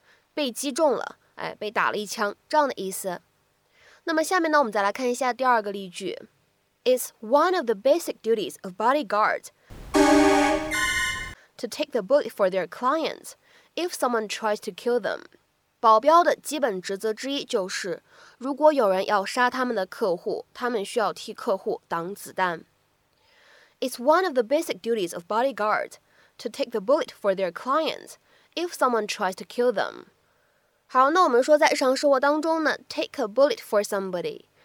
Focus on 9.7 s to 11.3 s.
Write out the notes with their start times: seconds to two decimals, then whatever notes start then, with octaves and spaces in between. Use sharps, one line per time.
9.94 D4 D#4 G4 G#5 C#6
10.71 C6 F#6 A6 A#6 C7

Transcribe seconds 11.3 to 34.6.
to take the bullet for their clients if someone tries to kill them。保镖的基本职责之一就是，如果有人要杀他们的客户，他们需要替客户挡子弹。It's one of the basic duties of bodyguards to take the bullet for their clients if someone tries to kill them. 好，那我们说在日常生活当中呢，take a bullet for somebody